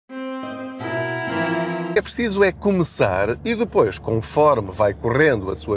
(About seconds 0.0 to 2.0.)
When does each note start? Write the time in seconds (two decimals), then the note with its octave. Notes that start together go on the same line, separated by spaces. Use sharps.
0.10 C4
0.43 D#5
0.80 B2 E4 A#4
1.27 E3 F3 C4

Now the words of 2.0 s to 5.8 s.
é preciso é começar e depois, conforme vai correndo a sua